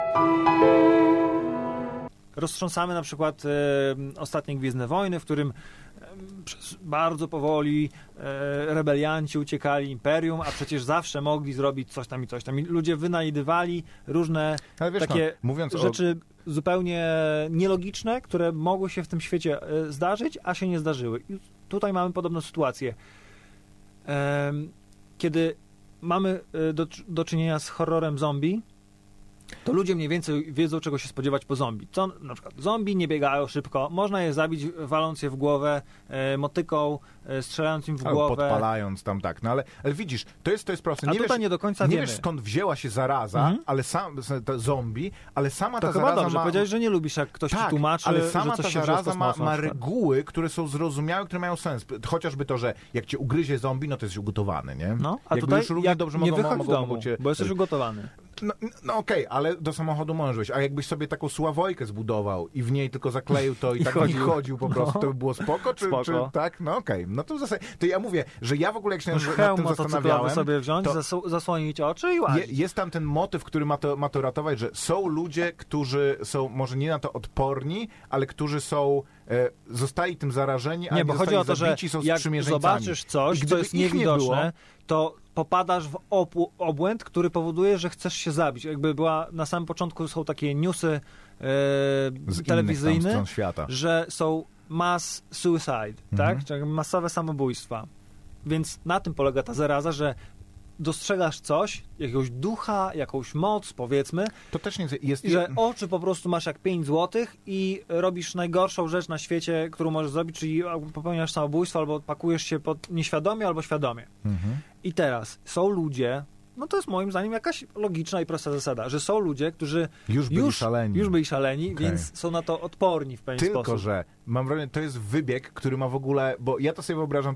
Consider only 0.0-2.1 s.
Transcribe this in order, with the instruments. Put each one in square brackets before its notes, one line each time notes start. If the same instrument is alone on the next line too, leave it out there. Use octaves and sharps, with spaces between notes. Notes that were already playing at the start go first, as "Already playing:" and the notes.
Already playing: [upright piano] E5 G#5
[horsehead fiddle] E4 [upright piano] B5 D6
[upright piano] G#5 B5
A4 C5
[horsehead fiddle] B3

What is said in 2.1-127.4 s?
roztrząsamy na przykład e, ostatnie Gwiezdne Wojny, w którym e, bardzo powoli e, rebelianci uciekali Imperium, a przecież zawsze mogli zrobić coś tam i coś tam. I ludzie wynajdywali różne takie no, mówiąc o, rzeczy zupełnie nielogiczne, które mogły się w tym świecie zdarzyć, a się nie zdarzyły. I tutaj mamy podobną sytuację. Kiedy mamy do, do czynienia z horrorem zombie, to ludzie mniej więcej wiedzą, czego się spodziewać po zombie. Co, na przykład zombie nie biegają szybko, można je zabić waląc je w głowę e, motyką, e, strzelając im w albo głowę. podpalając tam tak, no ale, ale widzisz, to jest, to jest proste. A Nie tutaj wiesz, nie do końca nie wiemy. wiesz skąd wzięła się zaraza, Mhm. ale sam, zombie, ale sama to ta chyba zaraza dobrze, ma... powiedziałeś, że nie lubisz, jak ktoś ci tak, tłumaczy, ale sama że coś ta zaraza ma, ma reguły, które są zrozumiałe, które mają sens. Chociażby to, że jak cię ugryzie zombie, no to jest już ugotowany, nie? No, a Jakby tutaj już równie jak dobrze nie mogą, wychodź mogą, domu, mogą cię... bo jesteś ugotowany. No, no okej, ale do samochodu możesz wejść. A jakbyś sobie taką sławojkę zbudował i w niej tylko zakleił to i, I tak chodził. chodził. chodził po prostu, No. to by było spoko, czy, Spoko. czy tak? No okej, no to w zasadzie, to ja mówię, że ja w ogóle jak się Możesz nad tym zastanawiałem, sobie wziąć, to- zasłonić oczy i je, łazić. jest tam ten motyw, który ma to, ma to ratować, że są ludzie, którzy są może nie na to odporni, ale którzy są, e, zostali tym zarażeni, a Nie, bo chodzi o to, że jak zobaczysz coś, I co jest ich nie niewidoczne, było- to popadasz w opu- obłęd, który powoduje, że chcesz się zabić. Jakby była, na samym początku są takie newsy e, telewizyjne, że są mass suicide, Mhm. tak? Czyli masowe samobójstwa. Więc na tym polega ta zaraza, że dostrzegasz coś, jakiegoś ducha, jakąś moc, powiedzmy, To też nie jest... i że oczy po prostu masz jak 5 złotych i robisz najgorszą rzecz na świecie, którą możesz zrobić, czyli popełniasz samobójstwo, albo pakujesz się pod nieświadomie, albo świadomie. Mhm. I teraz są ludzie, no to jest moim zdaniem jakaś logiczna i prosta zasada, że są ludzie, którzy Już byli już, szaleni. już byli szaleni, Okej. więc są na to odporni w pewien Tylko, sposób. że mam wrażenie, to jest wybieg, który ma w ogóle, bo ja to sobie wyobrażam